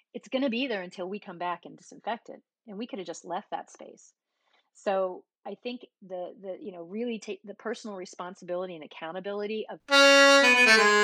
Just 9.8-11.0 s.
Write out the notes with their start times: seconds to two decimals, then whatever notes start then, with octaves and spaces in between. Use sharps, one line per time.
9.91 C#4
10.43 B3
10.55 B3
10.66 A3
10.78 G#3